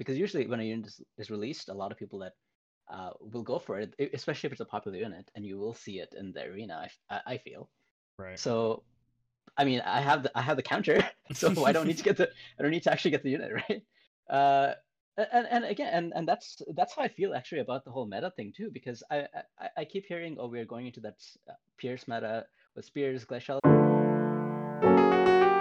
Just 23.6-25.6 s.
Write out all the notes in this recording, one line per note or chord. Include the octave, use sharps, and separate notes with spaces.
D3 F3 A3 B4
F#3 A#3 C#4 A4
G#4
F#4
F#4
G4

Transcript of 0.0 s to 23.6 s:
Because usually, when a unit is, is released, a lot of people that uh, will go for it, especially if it's a popular unit, and you will see it in the arena. I, I feel right. so. I mean, I have the I have the counter, so I don't need to get the I don't need to actually get the unit right. Uh, and and again, and and that's that's how I feel actually about the whole meta thing too, because I I, I keep hearing, oh, we're going into that uh, Pierce meta with Spears, Glacial